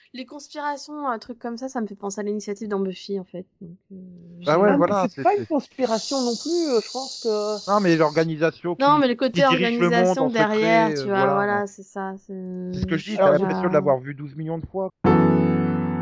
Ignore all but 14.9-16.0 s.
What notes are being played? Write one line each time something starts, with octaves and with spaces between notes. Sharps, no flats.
F#2 E3 B3 F#4 A4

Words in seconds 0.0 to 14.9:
les conspirations, un truc comme ça, ça me fait penser à l'initiative dans Buffy, en fait. Donc, euh, Ah j'ai- ouais, voilà, mais c'est- pas une conspiration non plus, euh, je pense que... non, mais l'organisation. Non, mais le côté le organisation secret, derrière, euh, tu vois, voilà. voilà, c'est ça. C'est C'est ce que je dis, t'as j'ai l'impression de l'avoir vu 12 millions de fois,